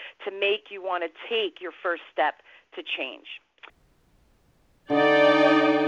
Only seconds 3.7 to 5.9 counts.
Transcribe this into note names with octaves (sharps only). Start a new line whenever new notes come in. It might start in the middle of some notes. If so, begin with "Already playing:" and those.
D3 D#4 D5 G5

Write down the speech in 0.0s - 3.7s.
to make you want to take your first step to change.